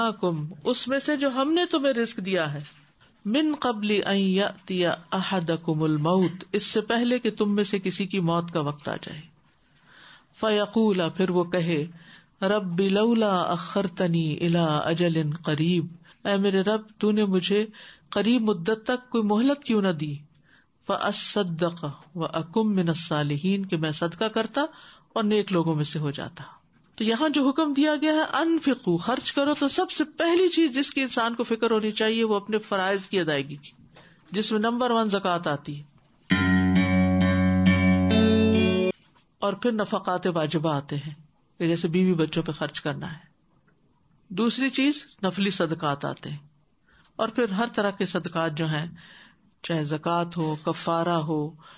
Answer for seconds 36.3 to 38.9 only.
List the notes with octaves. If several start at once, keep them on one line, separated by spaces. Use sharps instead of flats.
F#2
F#2
F#2
F#2
A3
F#3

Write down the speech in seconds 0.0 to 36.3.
کم اس میں سے جو ہم نے تمہیں رسک دیا ہے۔ من قبل احد کم الموت، اس سے پہلے کہ تم میں سے کسی کی موت کا وقت آ جائے۔ فیقول پھر وہ کہے، رب بلولا اخر تنی الا اجل قریب اے میرے رب، تو نے مجھے قریب مدت تک کوئی مہلت کیوں نہ دی؟ فصدق و اکم من الصالحین کہ میں صدقہ کرتا اور نیک لوگوں میں سے ہو جاتا۔ تو یہاں جو حکم دیا گیا ہے ان فکو خرچ کرو، تو سب سے پہلی چیز جس کی انسان کو فکر ہونی چاہیے، وہ اپنے فرائض کی ادائیگی کی، جس میں نمبر ون زکات آتی ہے،